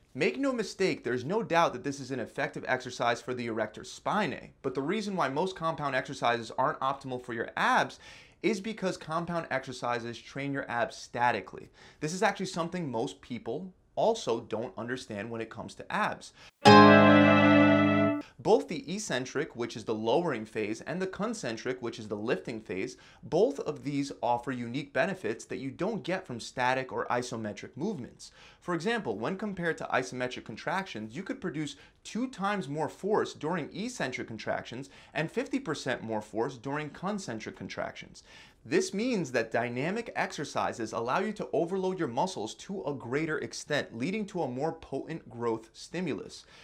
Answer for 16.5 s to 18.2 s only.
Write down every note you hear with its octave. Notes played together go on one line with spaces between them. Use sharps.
G#2 D#3 G#3 D4 C5 E5 G#5